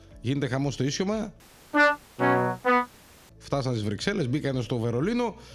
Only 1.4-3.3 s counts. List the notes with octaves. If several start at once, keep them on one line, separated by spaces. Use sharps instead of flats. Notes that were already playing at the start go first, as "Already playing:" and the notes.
D4
B2 F#3 C#4
B3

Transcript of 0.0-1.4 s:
Γίνεται χαμό στο Ίσιωμα.